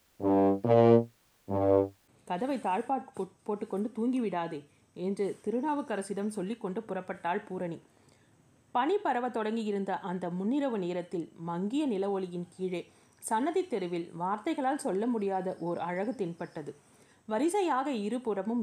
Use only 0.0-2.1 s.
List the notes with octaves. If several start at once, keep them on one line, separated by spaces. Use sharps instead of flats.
G2
A#2
G2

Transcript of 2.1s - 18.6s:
கதவை தாழ்பாட் போட்- போட்டுக்கொண்டு தூங்கி விடாதே என்று திருநாவுக்கரசிடம் சொல்லிக்கொண்டு புறப்பட்டாள் பூரணி. பனி பரவ தொடங்கியிருந்த அந்த முன்னிரவு நேரத்தில் மங்கிய நில ஒளியின் கீழே சன்னதி தெருவில் வார்த்தைகளால் சொல்ல முடியாத ஓர் அழகு தென்பட்டது. வரிசையாக இருபுறமும்